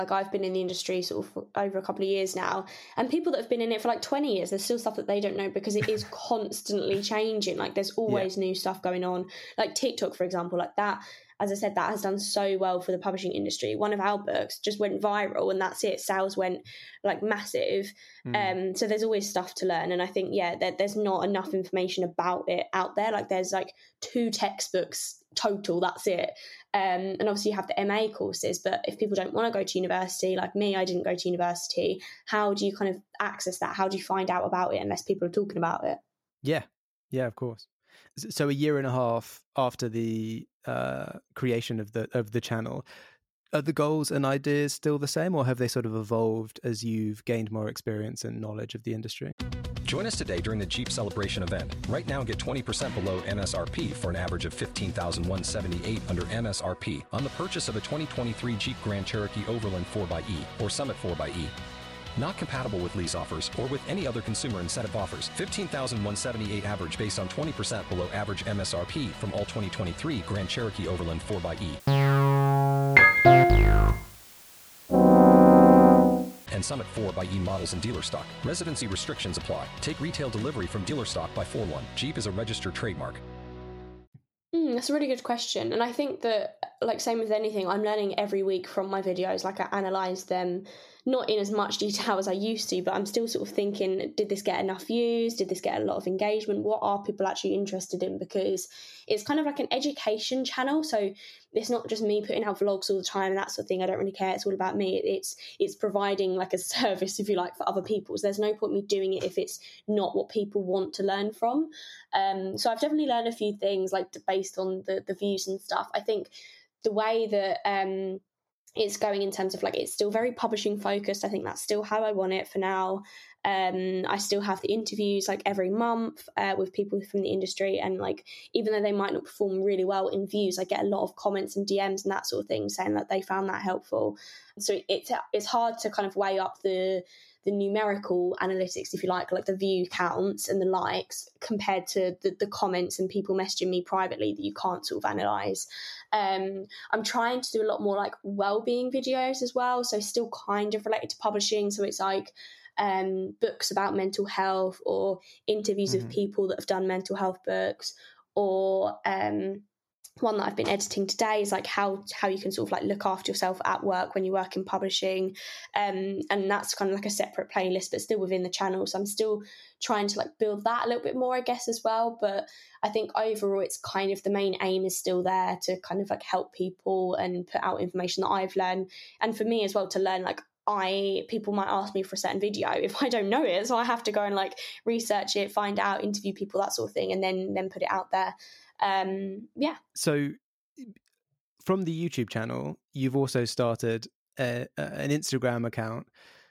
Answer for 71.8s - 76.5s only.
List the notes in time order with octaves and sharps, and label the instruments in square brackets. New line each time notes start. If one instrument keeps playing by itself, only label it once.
[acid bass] C#3
[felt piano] D#6 G#6 C7
[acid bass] C3 [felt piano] F4 F5
[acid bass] G#1
[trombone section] D#2 F#3 B3 C4 D#4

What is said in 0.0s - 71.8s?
Like I've been in the industry sort of for over a couple of years now. And people that have been in it for like 20 years, there's still stuff that they don't know because it is constantly changing. Like there's always new stuff going on. Like TikTok, for example, like that, as I said, that has done so well for the publishing industry. One of our books just went viral and that's it. Sales went like massive. Um, so there's always stuff to learn. And I think, yeah, there, there's not enough information about it out there. Like there's like two textbooks total, that's it. Um, and obviously you have the MA courses, but if people don't want to go to university, like me, I didn't go to university. How do you kind of access that? How do you find out about it unless people are talking about it? Yeah, yeah, of course. So a year and a half after the uh, creation of the of the channel, are the goals and ideas still the same, or have they sort of evolved as you've gained more experience and knowledge of the industry? Join us today during the Jeep Celebration event. Right now, get 20% below MSRP for an average of 15178 under MSRP on the purchase of a 2023 Jeep Grand Cherokee Overland 4xE or Summit 4xE. Not compatible with lease offers or with any other consumer incentive offers. 15,178 average based on 20% below average MSRP from all 2023 Grand Cherokee Overland 4xE